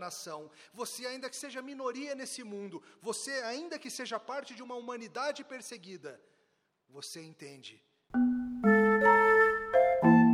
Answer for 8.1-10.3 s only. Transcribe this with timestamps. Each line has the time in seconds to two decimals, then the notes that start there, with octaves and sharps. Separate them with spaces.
8.14 B3
8.64 G#3 A4
9.01 A4 C#5 A#5
9.74 C5 E5 F5
10.02 E3 A#3 E4 A5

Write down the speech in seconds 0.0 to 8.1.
nação, você, ainda que seja minoria nesse mundo, você, ainda que seja parte de uma humanidade perseguida, você entende